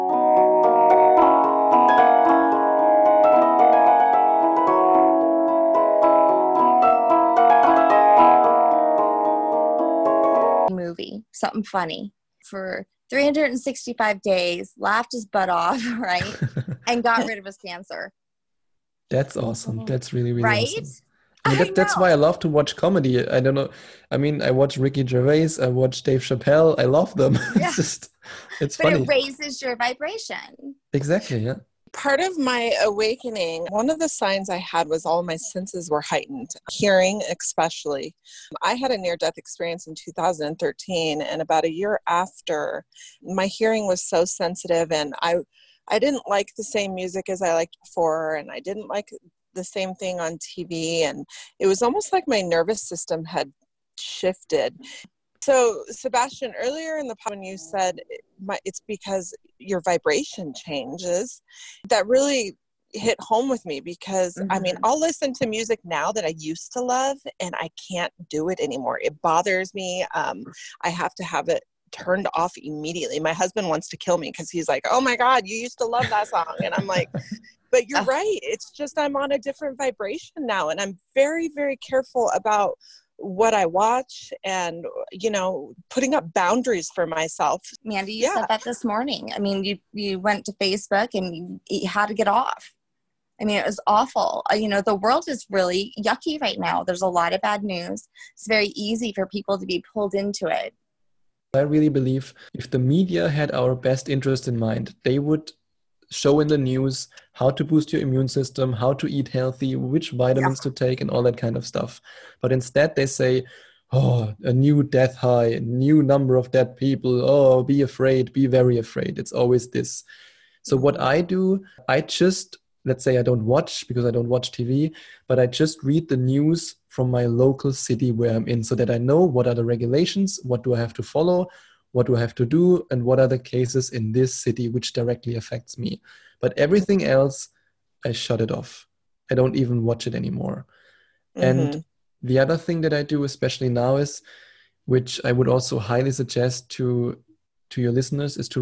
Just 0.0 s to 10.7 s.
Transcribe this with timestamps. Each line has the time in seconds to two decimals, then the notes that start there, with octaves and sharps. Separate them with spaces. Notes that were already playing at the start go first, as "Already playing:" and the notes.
Already playing: F#3 C#4
0.09 B3 D#4
0.37 F#3
0.63 A#3 D#4
0.90 F#3 F#5
1.17 C#4 E4
1.44 G#3
1.71 B3 E4
1.88 G#5
1.98 A#3 F#5
2.25 C#4 E4
2.52 G#3
2.79 D#4
3.05 G#3 F#5
3.24 E5
3.32 B3 E4
3.42 D#5
3.59 A#3 F#5
3.73 G#5
3.86 E4 F#5
4.00 F#5
4.13 G#3 E5
4.40 C#4 E4
4.56 B4
4.67 F#3 C#5
4.94 C#4 E4
5.21 A#3
5.48 E4
5.74 G#3 B4
6.02 C#4 E4
6.29 F#3
6.55 B3 E4
6.82 A#3 E5
7.10 E4
7.36 A#3 F#5
7.50 G#5
7.63 C#4 E4 F#5
7.76 E5
7.90 G#3 D#5
8.17 B3 E4
8.44 A#3
8.71 D#4
8.98 G#3
9.25 D#4
9.52 A#3
9.79 C#4 E4
10.05 G#3 C#5
10.24 C#5
10.32 B3 E4 B4
10.41 A#4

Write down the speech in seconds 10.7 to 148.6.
movie, something funny, for 365 days, laughed his butt off, right? and got rid of his cancer. That's awesome. Mm-hmm. That's really, really right? awesome. I mean, that, that's why I love to watch comedy. I don't know. I mean, I watch Ricky Gervais. I watch Dave Chappelle. I love them. Yeah. it's just, it's but funny. it raises your vibration. Exactly. Yeah. Part of my awakening, one of the signs I had was all my senses were heightened, hearing especially. I had a near death experience in 2013, and about a year after, my hearing was so sensitive, and I I didn't like the same music as I liked before, and I didn't like the same thing on TV, and it was almost like my nervous system had shifted. So, Sebastian, earlier in the when you said it's because your vibration changes, that really hit home with me because mm-hmm. I mean, mm-hmm. I'll listen to music now that I used to love and I can't do it anymore. It bothers me. Um, I have to have it turned off immediately. My husband wants to kill me because he's like, "Oh my god, you used to love that song," and I'm like, "But you're right. It's just I'm on a different vibration now, and I'm very, very careful about." what I watch and you know putting up boundaries for myself. Mandy, you yeah. said that this morning. I mean, you you went to Facebook and you, you had to get off. I mean, it was awful. Uh, you know, the world is really yucky right now. There's a lot of bad news. It's very easy for people to be pulled into it. I really believe if the media had our best interest in mind, they would show in the news how to boost your immune system, how to eat healthy, which vitamins yeah. to take, and all that kind of stuff. But instead, they say, oh, a new death high, new number of dead people. Oh, be afraid, be very afraid. It's always this. So, what I do, I just, let's say I don't watch because I don't watch TV, but I just read the news from my local city where I'm in so that I know what are the regulations, what do I have to follow, what do I have to do, and what are the cases in this city which directly affects me. But everything else, I shut it off. I don't even watch it anymore. Mm-hmm. And the other thing that I do, especially now, is which I would also highly suggest to to your listeners is to